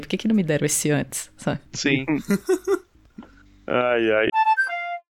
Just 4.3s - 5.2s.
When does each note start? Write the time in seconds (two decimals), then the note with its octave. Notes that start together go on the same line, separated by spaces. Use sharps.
4.32 A5
4.44 A5
4.56 G6
4.67 F5